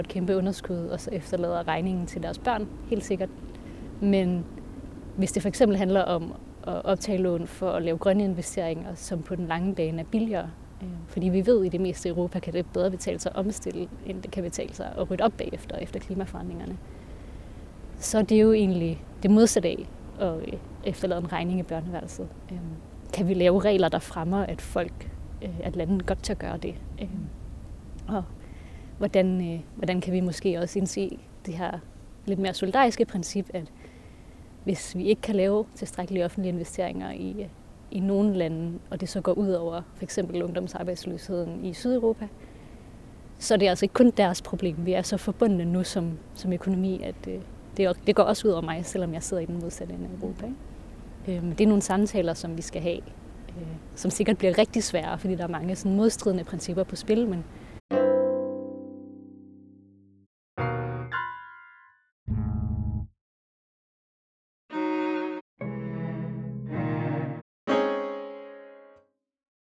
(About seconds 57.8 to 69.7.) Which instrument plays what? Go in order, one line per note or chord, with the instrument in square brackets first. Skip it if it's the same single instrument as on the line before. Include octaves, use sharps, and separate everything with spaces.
[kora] G2 C4 E4
[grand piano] D#2 B2 A#4 F5 A#5 C7
B5 C6 F6 F#6 G#6 A6
[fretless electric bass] D#1 C2 G#2 A3
[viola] F#3 D#4
[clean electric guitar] C2 G#3 C#5 [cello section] E3
[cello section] A#2 D#3
[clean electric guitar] C#3
[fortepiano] G#3 C4 C#4 D#4 G#4 C#5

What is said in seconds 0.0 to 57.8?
et kæmpe underskud, og så efterlader regningen til deres børn, helt sikkert. Men hvis det for eksempel handler om at optage lån for at lave grønne investeringer, som på den lange bane er billigere, Øhm, fordi vi ved, at i det meste Europa kan det bedre betale sig at omstille, end det kan betale sig at rydde op bagefter, efter klimaforandringerne. Så det er jo egentlig det modsatte af at øh, efterlade en regning i børneværelset. Øhm, kan vi lave regler, der fremmer, at folk, øh, at landet godt til at gøre det? Øhm, og hvordan, øh, hvordan kan vi måske også indse det her lidt mere solidariske princip, at hvis vi ikke kan lave tilstrækkelige offentlige investeringer i i nogle lande, og det så går ud over for eksempel ungdomsarbejdsløsheden i Sydeuropa, så det er altså ikke kun deres problem. Vi er så forbundne nu som, som økonomi, at øh, det, det, det går også ud over mig, selvom jeg sidder i den modsatte ende af Europa. Ikke? Øhm, det er nogle samtaler, som vi skal have, øh, som sikkert bliver rigtig svære, fordi der er mange sådan modstridende principper på spil, men